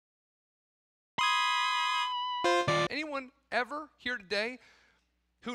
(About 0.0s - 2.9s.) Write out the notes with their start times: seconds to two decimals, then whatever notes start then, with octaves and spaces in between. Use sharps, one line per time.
1.19 B5 C6 D#6 G#6
2.44 F4 C5
2.68 D#3 F4 D5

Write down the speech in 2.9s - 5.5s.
anyone ever here today who